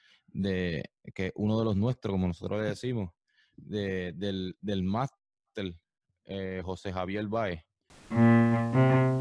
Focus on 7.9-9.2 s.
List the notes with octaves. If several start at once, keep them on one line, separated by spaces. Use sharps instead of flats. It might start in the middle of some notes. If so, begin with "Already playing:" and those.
A#2
C3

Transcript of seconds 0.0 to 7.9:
de que uno de los nuestros, como nosotros le decimos, de, del, del máster eh, José Javier Baez,